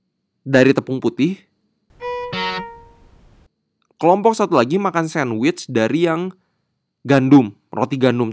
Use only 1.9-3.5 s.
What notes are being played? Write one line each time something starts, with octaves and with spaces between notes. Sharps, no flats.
B4
F#3 A#4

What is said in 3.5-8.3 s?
kelompok satu lagi makan sandwich dari yang gandum, roti gandum.